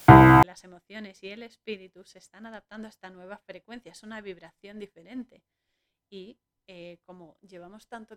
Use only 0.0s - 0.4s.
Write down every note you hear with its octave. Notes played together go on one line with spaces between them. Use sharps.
C2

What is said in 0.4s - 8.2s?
las emociones y el espíritu se están adaptando a esta nueva frecuencia, es una vibración diferente. Y eh, como llevamos tanto